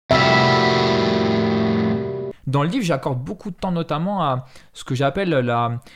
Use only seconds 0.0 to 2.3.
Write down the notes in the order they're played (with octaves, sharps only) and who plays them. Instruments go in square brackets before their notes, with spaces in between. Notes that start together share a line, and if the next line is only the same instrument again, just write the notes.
[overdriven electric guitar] F2 A2 [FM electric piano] C3 [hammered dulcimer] G3 A#3 F#4 [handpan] E5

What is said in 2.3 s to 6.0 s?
Dans le livre, j'accorde beaucoup de temps notamment à ce que j'appelle la,